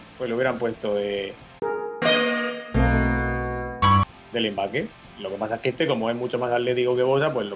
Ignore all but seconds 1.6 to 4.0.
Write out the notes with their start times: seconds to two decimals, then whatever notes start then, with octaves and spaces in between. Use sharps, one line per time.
1.62 G#4 A#4
2.02 A#3 D#5
2.74 B1 B2 A3 A#3 C4
3.82 G2 E4 D5 C#6